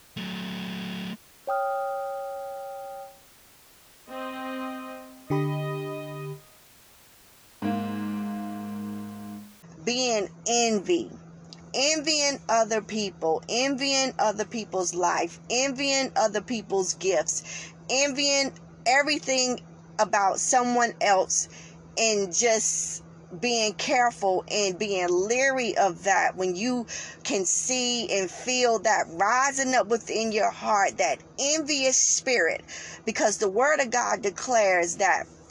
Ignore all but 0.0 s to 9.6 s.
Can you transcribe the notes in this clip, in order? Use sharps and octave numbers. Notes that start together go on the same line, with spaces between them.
F#3 A3
C#5 G5 D#6 F6
C4 D#5
D3 G4 D#5 B5
G#2 A#3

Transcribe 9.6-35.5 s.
being envy envying other people, envying other people's life, envying other people's gifts, envying everything about someone else, and just being careful and being leery of that. When you can see and feel that rising up within your heart, that envious spirit, because the word of God declares that